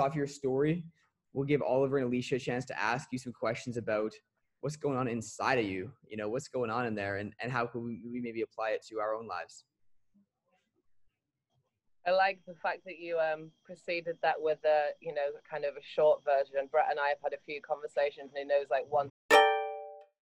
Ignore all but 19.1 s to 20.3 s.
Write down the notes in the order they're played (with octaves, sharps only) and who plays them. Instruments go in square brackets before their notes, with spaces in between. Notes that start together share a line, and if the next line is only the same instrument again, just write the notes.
[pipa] A4 A#4 D5 G5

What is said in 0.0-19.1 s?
off your story, we'll give Oliver and Alicia a chance to ask you some questions about what's going on inside of you. You know, what's going on in there, and and how can we, we maybe apply it to our own lives. I like the fact that you um, preceded that with a, you know, kind of a short version. Brett and I have had a few conversations, and he knows like one